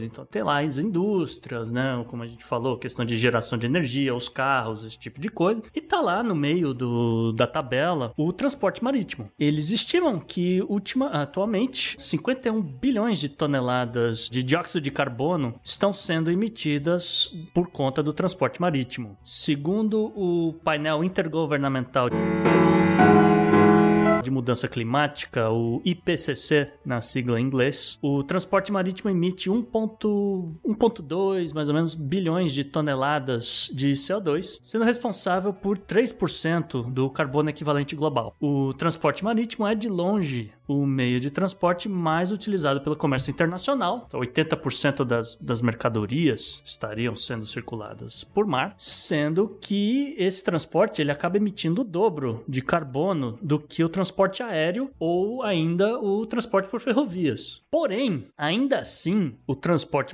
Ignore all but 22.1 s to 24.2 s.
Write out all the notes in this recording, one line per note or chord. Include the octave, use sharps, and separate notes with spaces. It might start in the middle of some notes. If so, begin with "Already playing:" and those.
Already playing: F#2 E3 A3
F#2 E3 A3
G#2 E3 G#3 F#5
G#2 E3 G#3
E5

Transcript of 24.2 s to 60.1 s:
de mudança climática, o IPCC na sigla em inglês, o transporte marítimo emite 1,2 mais ou menos bilhões de toneladas de CO2, sendo responsável por 3% do carbono equivalente global. O transporte marítimo é de longe o meio de transporte mais utilizado pelo comércio internacional. Então, 80% das, das mercadorias estariam sendo circuladas por mar, sendo que esse transporte ele acaba emitindo o dobro de carbono do que o transporte aéreo ou ainda o transporte por ferrovias. Porém, ainda assim, o transporte